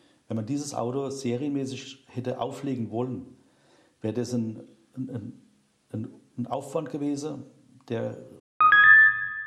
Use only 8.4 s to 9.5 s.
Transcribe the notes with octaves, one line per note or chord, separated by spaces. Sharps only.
D#6
G#6
A6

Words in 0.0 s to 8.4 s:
Wenn man dieses Auto serienmäßig hätte auflegen wollen, wäre das ein, ein, ein, ein Aufwand gewesen, der